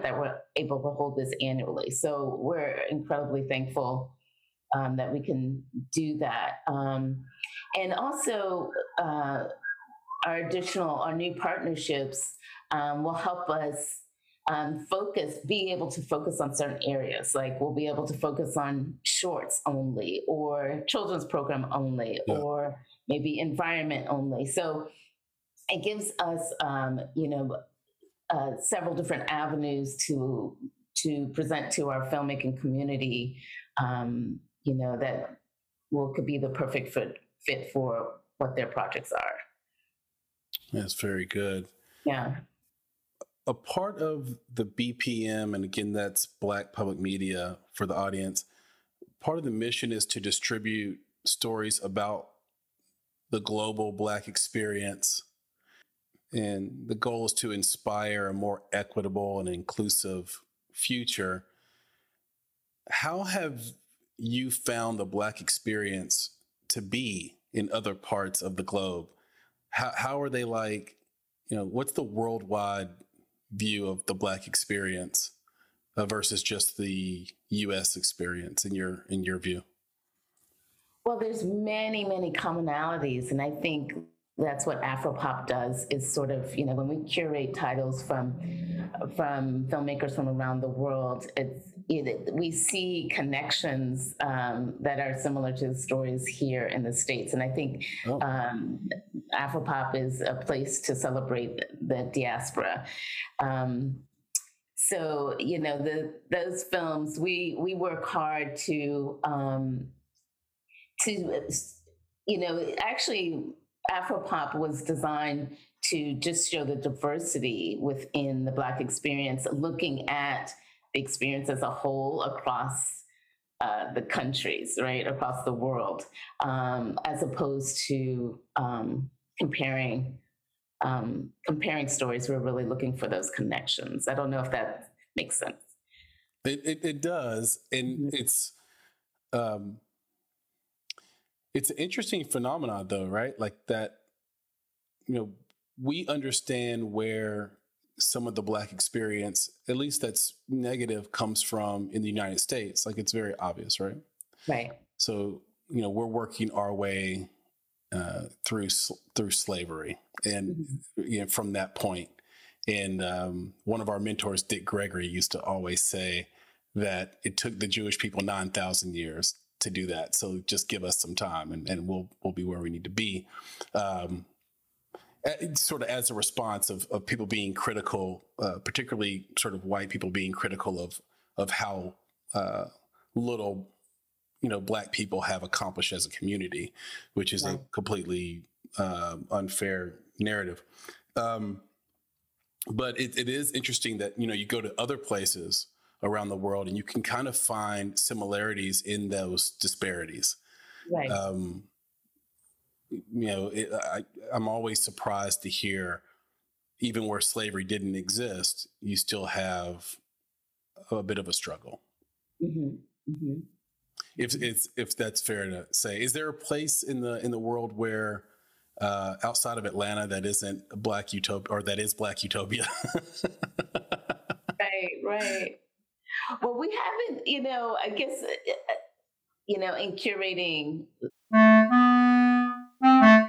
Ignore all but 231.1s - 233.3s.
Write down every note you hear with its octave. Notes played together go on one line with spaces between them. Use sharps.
A3
B3
C4
A3